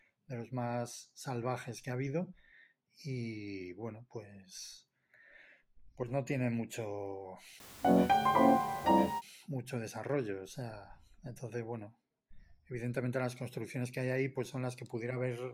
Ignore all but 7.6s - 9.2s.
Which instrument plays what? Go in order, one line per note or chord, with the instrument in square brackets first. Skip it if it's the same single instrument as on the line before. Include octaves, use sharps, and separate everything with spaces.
[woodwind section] E2 B2 F#3 A#3 C#4 [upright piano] F#5
[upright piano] G5
C6
[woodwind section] A2 F3 A#3 C#4 [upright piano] B5
[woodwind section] F2 D3 G3 C4 E4 [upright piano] A#5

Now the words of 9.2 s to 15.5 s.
mucho desarrollo. O sea, entonces, bueno, evidentemente las construcciones que hay ahí pues son las que pudiera haber